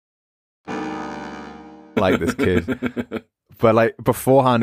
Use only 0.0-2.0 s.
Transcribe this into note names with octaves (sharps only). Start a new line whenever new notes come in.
D2 D3 G3 A#3 B3 D#4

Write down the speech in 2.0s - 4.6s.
like this kid. But like beforehand,